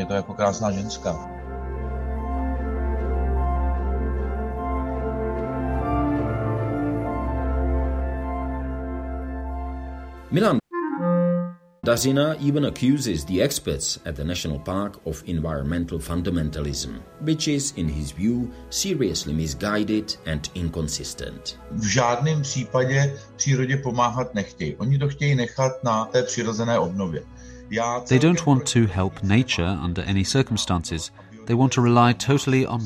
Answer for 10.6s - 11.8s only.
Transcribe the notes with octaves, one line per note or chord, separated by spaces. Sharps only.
F4
D#4
C#4
F3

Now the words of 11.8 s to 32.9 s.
Dařina even accuses the experts at the national park of environmental fundamentalism, which is, in his view, seriously misguided and inconsistent. V žádném případě přírodě pomáhat nechtějí. Oni to chtějí nechat na té přirozené obnově. They don't want to help nature under any circumstances. They want to rely totally on